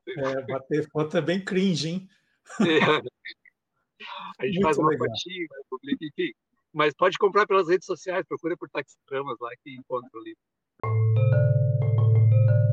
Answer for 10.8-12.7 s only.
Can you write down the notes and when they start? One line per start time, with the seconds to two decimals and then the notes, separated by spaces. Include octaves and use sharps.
10.84 A2
11.16 C3
11.32 D3
11.82 A2
11.99 A2
12.16 A2
12.31 C3
12.48 D3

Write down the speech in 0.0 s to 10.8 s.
É, bater foto é bem cringe, hein? É. A gente Muito faz uma legal. fotinha, publica, enfim. Mas pode comprar pelas redes sociais, procura por Taxitramas lá que encontra o livro.